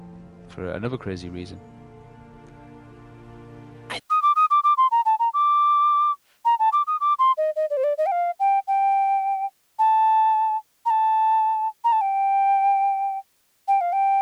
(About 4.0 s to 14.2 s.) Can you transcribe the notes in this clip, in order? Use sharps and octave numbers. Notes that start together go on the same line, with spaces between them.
D#6
D6
D#6
D6
D6
C6
A#5
A5
A#5
D6
A#5
A5
D6
D#6
D6
C6
D#5
D#5
D5
C5
D5
D#5
G5
F5
G5
G5
A5
A#5
A5
A#5
A5
G5
G5
F5
G5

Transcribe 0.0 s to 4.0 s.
For another crazy reason. I